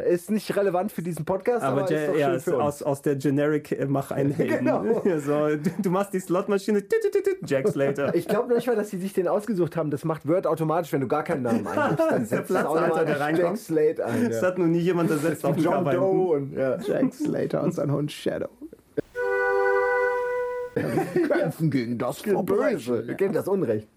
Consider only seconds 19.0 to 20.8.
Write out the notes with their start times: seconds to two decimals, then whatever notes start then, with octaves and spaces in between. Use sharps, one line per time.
19.15 G4 B4 F#6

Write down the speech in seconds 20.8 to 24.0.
Kämpfen gegen das Böse, gegen das Unrecht.